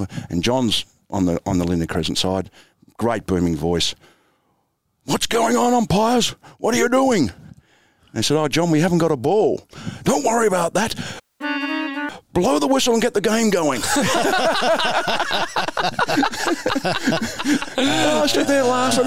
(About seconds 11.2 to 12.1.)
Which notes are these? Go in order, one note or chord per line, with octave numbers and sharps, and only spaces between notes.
C#4 D4
D4
D#4
D4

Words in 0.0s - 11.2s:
And John's on the on the Linda Crescent side, great booming voice. What's going on, umpires? What are you doing? They said, Oh, John, we haven't got a ball. Don't worry about that.